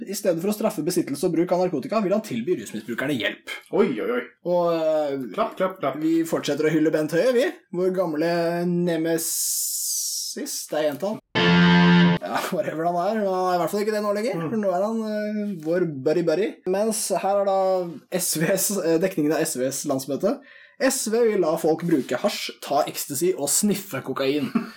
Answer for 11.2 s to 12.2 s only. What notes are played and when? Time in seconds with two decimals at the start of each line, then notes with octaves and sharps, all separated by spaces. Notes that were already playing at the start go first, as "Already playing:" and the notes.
11.36 F3 A4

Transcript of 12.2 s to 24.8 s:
Ja, whatever han er. Han er i hvert fall ikke det nå lenger, for nå er han uh, vår buddy-buddy. Mens her er da SVs, dekningen av SVs landsmøte. SV vil la folk bruke hasj, ta ecstasy og sniffe kokain.